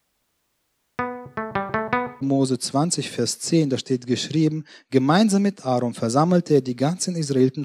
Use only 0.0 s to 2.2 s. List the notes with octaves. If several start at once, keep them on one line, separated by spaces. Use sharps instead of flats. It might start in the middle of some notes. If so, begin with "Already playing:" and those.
B3
A3
G3
A3
B3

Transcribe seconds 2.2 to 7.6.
Mose 20, Vers 10, da steht geschrieben, gemeinsam mit Aaron versammelte er die ganzen Israeliten